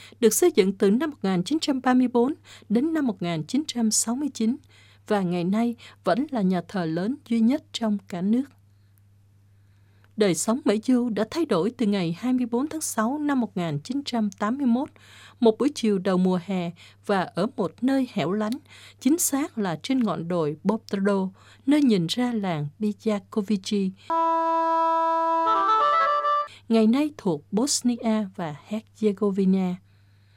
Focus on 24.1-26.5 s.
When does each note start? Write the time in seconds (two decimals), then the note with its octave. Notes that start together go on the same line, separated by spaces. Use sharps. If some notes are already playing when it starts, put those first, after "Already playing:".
Already playing: E4
25.46 A4
25.54 G4
25.67 A4
25.80 D5
25.92 E5
25.99 C#5
26.05 D5
26.23 D5